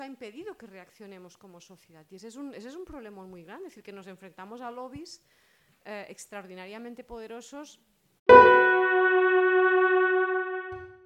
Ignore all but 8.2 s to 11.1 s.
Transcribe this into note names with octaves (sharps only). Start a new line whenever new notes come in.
F#4 B4